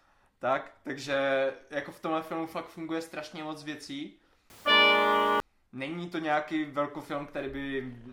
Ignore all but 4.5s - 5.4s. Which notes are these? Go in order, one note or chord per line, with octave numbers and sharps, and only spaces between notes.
A#2 G#3 D4 D5